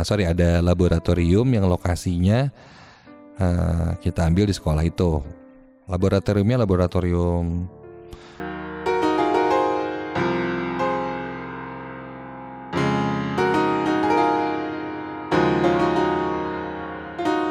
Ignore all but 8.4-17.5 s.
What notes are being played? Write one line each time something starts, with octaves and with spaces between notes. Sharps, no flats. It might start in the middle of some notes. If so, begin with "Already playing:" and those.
Already playing: D#2 D#3 F#3
F#4 A#4
D#4 F#4
F4 G#4
F#4 A#4
G#4 C5
C2 C3 F3
G#4 C5
F2 C#3 G#3
F#4 A#4
D#4 F#4
D#4 F#4
G#4
A#4
F4 G#4
D#2 C#3 F3 G#3 D#4 F#4
C#4 F4
D#4 F#4
D#4 F#4
F4
D#4 F#4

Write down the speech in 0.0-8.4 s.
sorry ada laboratorium yang lokasinya uh, kita ambil di sekolah itu. Laboratoriumnya laboratorium